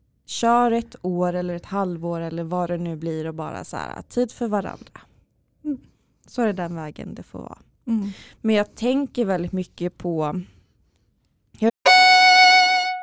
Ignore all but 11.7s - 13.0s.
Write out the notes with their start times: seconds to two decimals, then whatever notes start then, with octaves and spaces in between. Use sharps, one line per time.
11.85 F#5